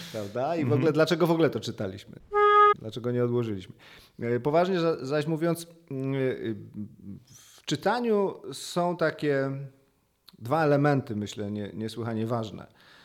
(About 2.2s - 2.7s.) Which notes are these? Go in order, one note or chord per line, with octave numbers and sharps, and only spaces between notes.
G#4